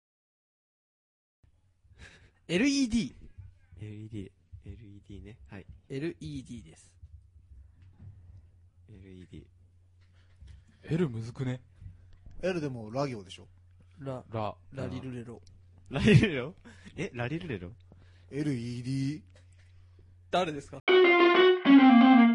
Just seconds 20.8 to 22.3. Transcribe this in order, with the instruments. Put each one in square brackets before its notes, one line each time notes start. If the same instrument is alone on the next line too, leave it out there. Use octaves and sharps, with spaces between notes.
[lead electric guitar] F#4
F4
F4
F#4
C#4
C4
A#3
C4
A#3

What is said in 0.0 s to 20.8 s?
LED。LED、LED ね。はい。LED です。LED。L むずくね？L でもラ行でしょ。ラ、ラ。ラリルレロ。ラリルレロ？え、ラリルレロ？LED。誰ですか？